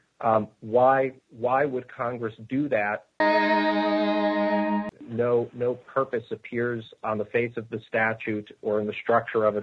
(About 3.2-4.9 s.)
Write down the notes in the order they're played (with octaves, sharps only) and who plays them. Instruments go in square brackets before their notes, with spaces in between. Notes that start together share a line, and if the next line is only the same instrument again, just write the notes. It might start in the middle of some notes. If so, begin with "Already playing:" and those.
Already playing: [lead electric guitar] G#3 [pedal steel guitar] D#4